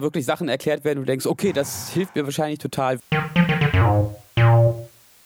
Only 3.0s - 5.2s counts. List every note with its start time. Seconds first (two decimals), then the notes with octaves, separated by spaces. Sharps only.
3.12 D#3
3.36 F3
3.49 D#3
3.61 D3
3.74 F#2
3.81 A#2
3.86 G#2
4.37 A#2